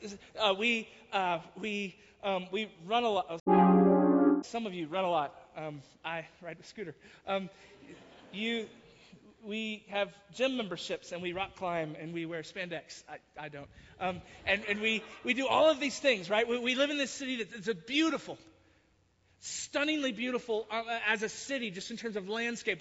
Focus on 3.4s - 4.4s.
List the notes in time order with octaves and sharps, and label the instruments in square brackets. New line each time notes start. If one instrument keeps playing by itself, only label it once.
[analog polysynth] F#3 C#4 D4 F4 G4 G#4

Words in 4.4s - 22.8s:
some of you run a lot. I ride a scooter. you we have gym memberships and we rock climb and we wear spandex. I, I don't. Um, and and we, we do all of these things, right? We, we live in this city that's a beautiful, stunningly beautiful uh, as a city, just in terms of landscape.